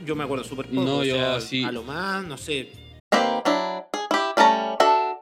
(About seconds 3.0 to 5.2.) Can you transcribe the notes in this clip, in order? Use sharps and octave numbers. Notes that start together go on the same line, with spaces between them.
D#3 A#3 C4 G4 B4
F#3 D4 E4
G#4
E4 G4
G3 A3 C#4 A5 A#5
D4 F#4 A4 E5